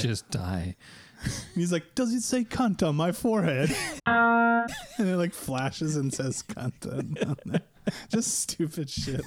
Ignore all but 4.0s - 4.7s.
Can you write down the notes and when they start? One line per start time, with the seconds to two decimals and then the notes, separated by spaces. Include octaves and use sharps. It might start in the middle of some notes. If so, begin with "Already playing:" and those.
4.07 A#3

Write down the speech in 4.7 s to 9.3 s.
and it like flashes and says cunt on on there. Just stupid shit.